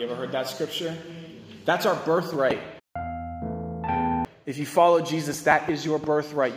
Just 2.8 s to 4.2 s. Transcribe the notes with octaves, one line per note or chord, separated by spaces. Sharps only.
E2 F5
E3 A3
A5
E2 G5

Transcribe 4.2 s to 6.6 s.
If you follow Jesus, that is your birthright.